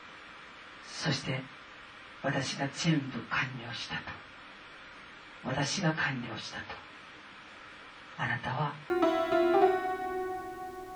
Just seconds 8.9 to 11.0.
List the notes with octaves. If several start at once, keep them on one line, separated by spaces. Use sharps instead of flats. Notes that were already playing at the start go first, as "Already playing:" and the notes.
Already playing: F4 F#4
E4
F4
G4
F#4